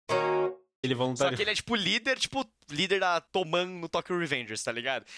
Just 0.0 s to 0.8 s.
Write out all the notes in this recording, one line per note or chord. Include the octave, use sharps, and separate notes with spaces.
D#3 A#3 C#4 F#4